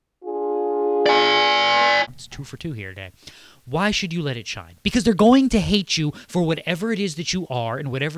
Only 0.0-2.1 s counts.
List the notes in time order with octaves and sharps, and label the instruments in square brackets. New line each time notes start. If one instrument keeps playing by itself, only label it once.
[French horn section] D4 F4 G#4
[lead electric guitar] D5 G#5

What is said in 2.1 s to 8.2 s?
It's two for two here today. Why should you let it shine? Because they're going to hate you for whatever it is that you are and whatever